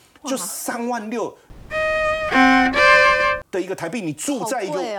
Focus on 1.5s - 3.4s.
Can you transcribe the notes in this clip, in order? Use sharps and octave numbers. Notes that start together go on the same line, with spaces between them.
D#5
C4 F#5
C5 D5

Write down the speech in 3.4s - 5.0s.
的一个台币，你住在一个